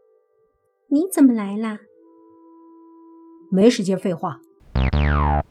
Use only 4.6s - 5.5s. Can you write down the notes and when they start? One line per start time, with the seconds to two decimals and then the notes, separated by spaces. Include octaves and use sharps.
4.75 C2
4.93 D2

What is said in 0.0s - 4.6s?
：“你怎么来啦？”没时间废话，